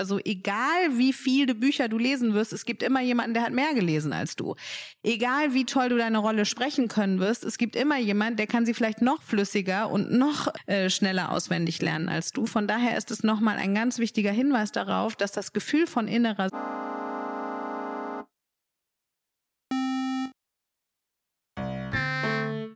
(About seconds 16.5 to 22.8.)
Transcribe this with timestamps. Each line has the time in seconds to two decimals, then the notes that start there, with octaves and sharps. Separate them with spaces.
16.53 G#3 A#3 C4 D4 G#4
19.71 C4
21.57 C2
21.93 D3 C4 A6
22.23 A3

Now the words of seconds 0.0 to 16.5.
Also egal wie viele Bücher du lesen wirst, es gibt immer jemanden, der hat mehr gelesen als du. Egal wie toll du deine Rolle sprechen können wirst, es gibt immer jemanden, der kann sie vielleicht noch flüssiger und noch äh, schneller auswendig lernen als du. Von daher ist es nochmal ein ganz wichtiger Hinweis darauf, dass das Gefühl von innerer